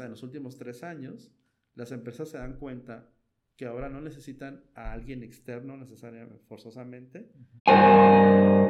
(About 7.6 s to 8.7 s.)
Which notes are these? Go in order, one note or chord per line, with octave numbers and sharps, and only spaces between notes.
G2 A#4 C5 G#5